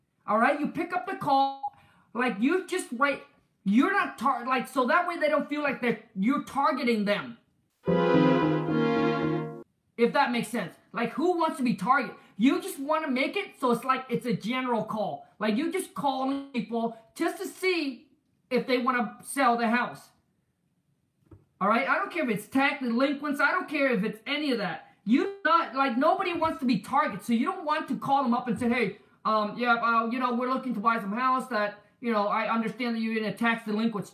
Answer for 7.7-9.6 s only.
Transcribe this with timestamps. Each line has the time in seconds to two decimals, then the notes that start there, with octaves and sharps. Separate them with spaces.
7.87 F3 G3 C4 F4 G#4 B4
8.14 D#3 F3
8.42 D#3
8.68 D#3 A#3 C#4 F4
8.96 D#3
9.23 D#3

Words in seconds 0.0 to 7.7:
All right, you pick up the call, like you just wait. You're not tar- like so that way they don't feel like that you're targeting them.